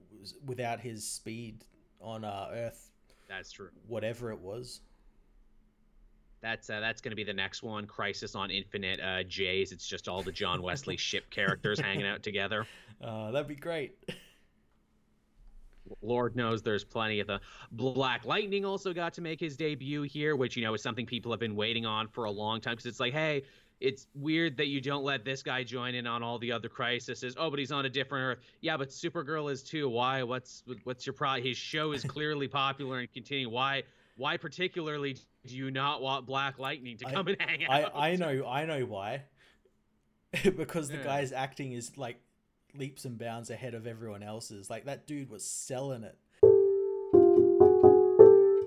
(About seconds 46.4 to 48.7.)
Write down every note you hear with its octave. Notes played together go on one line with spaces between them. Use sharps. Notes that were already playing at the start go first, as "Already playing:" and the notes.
G4 A4
F4 G4
F4 G4
F#4 G#4
F#4 G#4
G4 A4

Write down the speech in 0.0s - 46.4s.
without his speed on uh, Earth. That's true. Whatever it was. That's uh, that's going to be the next one. Crisis on Infinite uh, Jays. It's just all the John Wesley Shipp characters hanging out together. Uh, that'd be great. Lord knows there's plenty of the Black Lightning also got to make his debut here, which you know is something people have been waiting on for a long time because it's like, hey, it's weird that you don't let this guy join in on all the other crises. Oh, but he's on a different Earth. Yeah, but Supergirl is too. Why? What's what's your problem? His show is clearly popular and continuing. Why? Why particularly do you not want Black Lightning to come I, and hang out? I, I know I know why. because the yeah. guy's acting is like leaps and bounds ahead of everyone else's. Like that dude was selling it